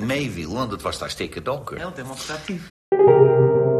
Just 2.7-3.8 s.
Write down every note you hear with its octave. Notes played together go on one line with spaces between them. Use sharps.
G4
G#4
C3 G4 A#4
C3
C3
C3